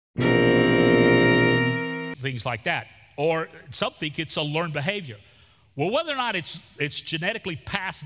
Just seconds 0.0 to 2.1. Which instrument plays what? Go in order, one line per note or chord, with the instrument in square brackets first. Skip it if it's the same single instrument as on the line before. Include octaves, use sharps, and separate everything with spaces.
[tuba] A#1 [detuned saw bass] B2 [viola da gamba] E3 C4 A#4